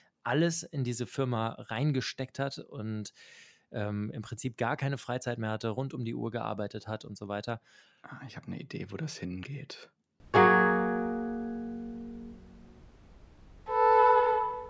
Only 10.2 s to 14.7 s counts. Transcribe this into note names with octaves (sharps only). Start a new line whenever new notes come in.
F#3 A#3 G#4 C#5
A4 B4